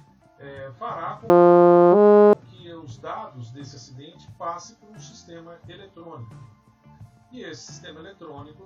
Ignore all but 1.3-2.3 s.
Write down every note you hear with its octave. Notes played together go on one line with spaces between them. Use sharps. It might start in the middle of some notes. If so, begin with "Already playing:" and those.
Already playing: F3
G#3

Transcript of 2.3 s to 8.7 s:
que os dados desse acidente passem por um sistema eletrônico. E esse sistema eletrônico